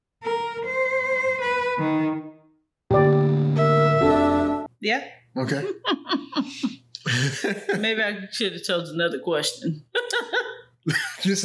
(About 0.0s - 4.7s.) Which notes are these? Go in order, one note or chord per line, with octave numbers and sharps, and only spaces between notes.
A#4
C5
B4
D#3
A2 D3 A#3 G4 D5
A#4 E5
F1 C3 D4 F#4 A4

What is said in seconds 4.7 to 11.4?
Yeah. Okay. Maybe I should have chose another question. Just